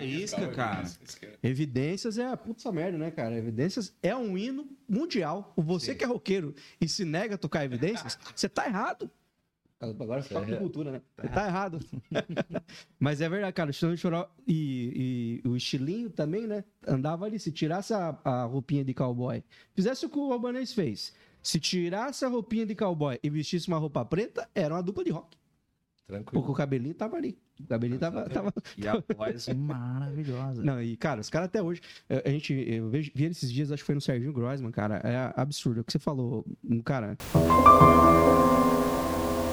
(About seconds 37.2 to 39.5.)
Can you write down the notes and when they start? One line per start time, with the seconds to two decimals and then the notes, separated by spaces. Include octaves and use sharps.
37.35 E2
37.50 C6
37.58 C4
37.66 D6
37.80 E2 C6
38.03 E3
38.27 C4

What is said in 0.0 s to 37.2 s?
Isca, cara. Evidências é a puta merda, né, cara? Evidências é um hino mundial. Você que é roqueiro e se nega a tocar evidências, você tá errado. Agora você fala de cultura, né? Você tá errado. Mas é verdade, cara. O Chitão Choró e, e o estilinho também, né? Andava ali. Se tirasse a, a roupinha de cowboy, fizesse o que o Albanês fez. Se tirasse a roupinha de cowboy e vestisse uma roupa preta, era uma dupla de rock. Tranquilo. Porque o cabelinho tava ali. O cabelinho tava. tava... E a voz maravilhosa. Não, e, cara, os caras até hoje. eh, A gente. Eu vejo- vi ele esses dias, acho que foi no Serginho Grossman, cara. É absurdo. O que você falou, um cara.